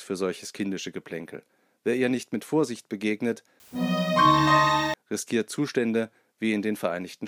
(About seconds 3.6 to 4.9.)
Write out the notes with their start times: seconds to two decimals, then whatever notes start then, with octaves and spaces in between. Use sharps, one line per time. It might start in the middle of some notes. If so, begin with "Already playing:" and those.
3.74 F3 F#3 B3 D#5
4.16 D2 C#3 D#4 A5 C6 C#6 G6 A#6
4.47 D#5 C6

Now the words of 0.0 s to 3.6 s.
für solches kindische Geplänkel. Wer ihr nicht mit Vorsicht begegnet,